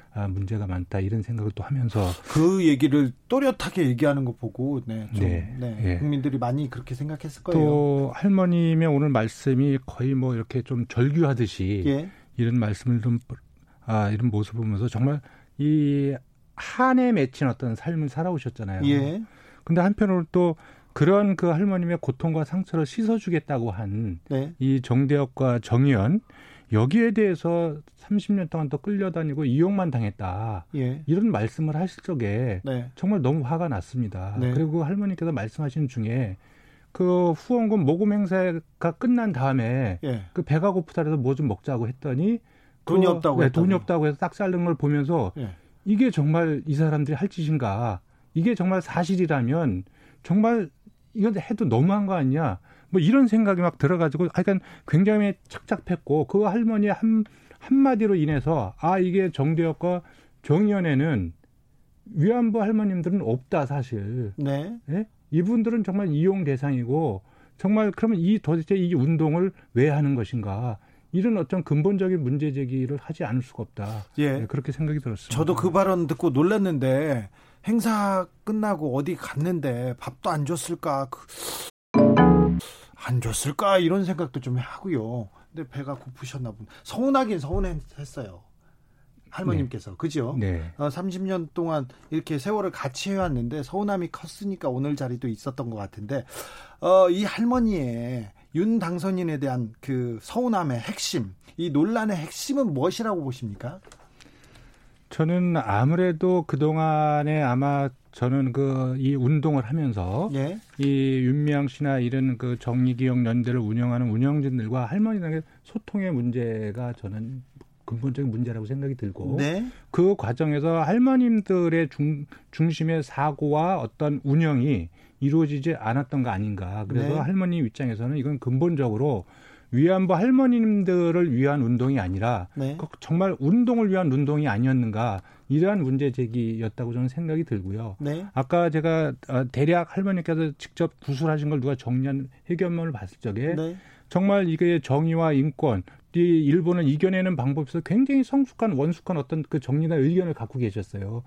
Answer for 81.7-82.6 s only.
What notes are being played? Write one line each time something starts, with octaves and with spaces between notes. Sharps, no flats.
A2 C#3 A3 B3 D5
D2 D3 E3 F3 B3 G#4